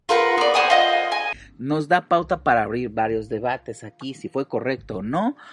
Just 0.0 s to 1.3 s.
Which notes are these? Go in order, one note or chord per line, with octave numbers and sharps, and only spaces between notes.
F4 A#4 B4 F#5
B3 D5
C5 F#5 G#5 D#6
F4 D#5
G#5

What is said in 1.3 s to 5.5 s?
nos da pauta para abrir varios debates aquí, si fue correcto o no,